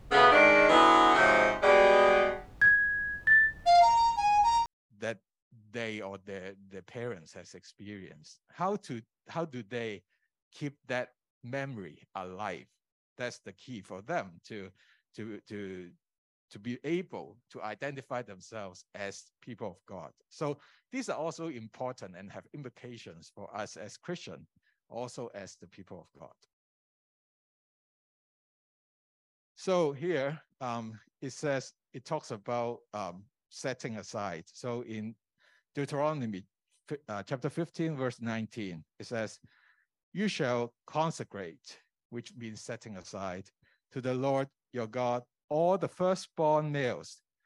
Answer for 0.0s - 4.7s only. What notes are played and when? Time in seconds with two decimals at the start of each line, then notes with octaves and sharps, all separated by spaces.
0.11 D2 C#3 A3 B3
0.31 D#3 G#3 D4
0.68 D3 E3 F#3 B3
1.14 G#2 C3 F3 F#3 G#3 D#4
1.62 B2 G3 G#3
2.61 G#6
3.27 A6
3.66 F5
3.82 A#5
4.17 G#5
4.44 A#5